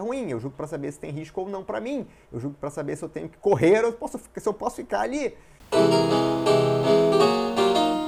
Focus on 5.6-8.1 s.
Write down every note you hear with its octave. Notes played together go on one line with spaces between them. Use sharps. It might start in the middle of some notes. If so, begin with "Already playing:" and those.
C3 E3 G#3 A4 B4
G#4 A#4
C3 E3 G#3
C3 E3 G#3 G4 A4
C3 E3 G#3
G4
A#2 F#3 F#4 G#4
A#2 F#3 F4 G4
D#4 F4